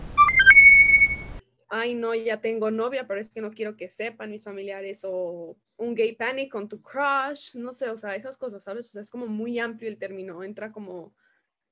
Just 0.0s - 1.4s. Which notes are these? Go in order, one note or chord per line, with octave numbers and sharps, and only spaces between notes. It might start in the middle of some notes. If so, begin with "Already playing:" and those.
D6
C7
G6
C#7
C#7